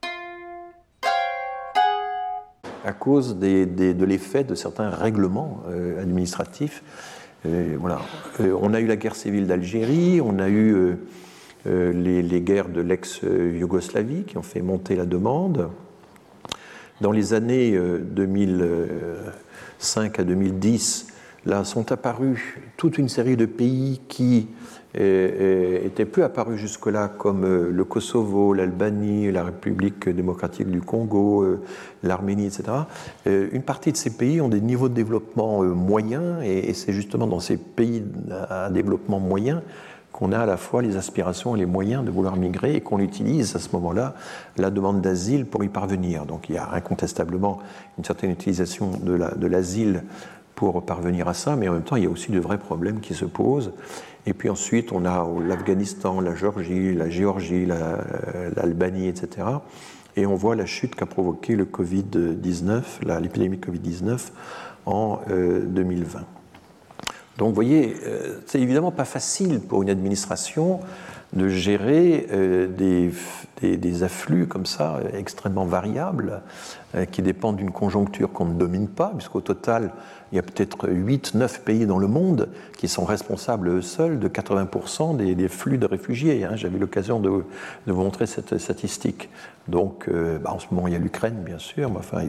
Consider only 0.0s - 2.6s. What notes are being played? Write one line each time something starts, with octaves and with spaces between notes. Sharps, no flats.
F4
C5 C#5 F5 G5
G#4 F#5